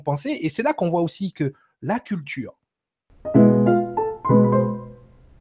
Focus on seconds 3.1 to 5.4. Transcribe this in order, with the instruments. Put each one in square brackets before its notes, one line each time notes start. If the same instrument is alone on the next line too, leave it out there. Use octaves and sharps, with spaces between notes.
[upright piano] D#5
B2 G#3 B3 E4 E5
F4 F5
A4 A5
C6
B2 G#3 B3 B4 B5
B5
C5 C6